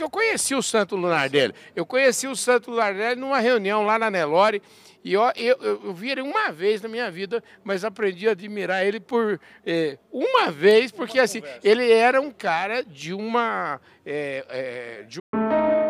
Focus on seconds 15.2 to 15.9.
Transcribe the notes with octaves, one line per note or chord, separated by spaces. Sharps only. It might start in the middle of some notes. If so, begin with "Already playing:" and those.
A3
D#4
D#4